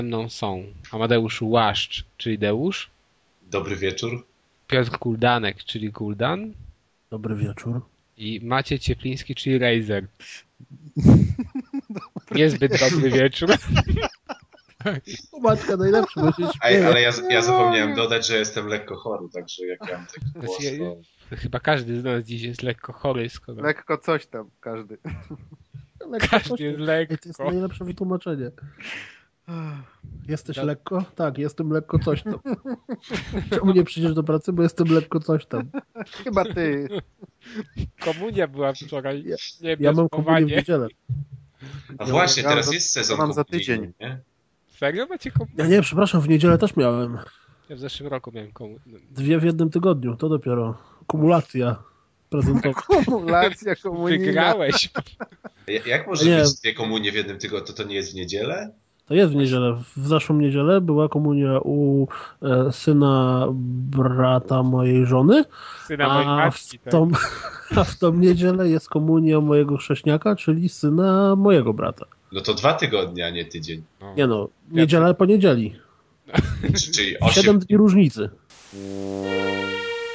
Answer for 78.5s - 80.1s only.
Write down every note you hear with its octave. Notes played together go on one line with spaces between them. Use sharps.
G2
A#4